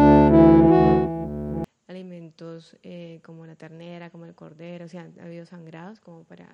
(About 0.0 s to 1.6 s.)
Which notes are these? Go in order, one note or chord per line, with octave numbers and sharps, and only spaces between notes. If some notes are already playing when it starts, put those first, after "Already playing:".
Already playing: D2 D4
E3 E4
E4
D2 F#4
D2
E3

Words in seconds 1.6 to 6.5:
alimentos eh, como la ternera, como el cordero, o sea, ha habido sangrados como para